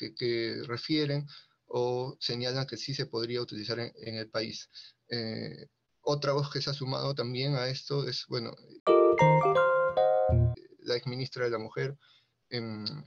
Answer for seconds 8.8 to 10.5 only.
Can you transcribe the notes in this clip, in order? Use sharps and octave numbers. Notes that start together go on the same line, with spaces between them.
F4 G4 A4 A#4 D#5 D6
D#3 C5 A#5 C7
G4 F5 D6
C5 C6 F6
C5 D#5 F#5
E2 A#2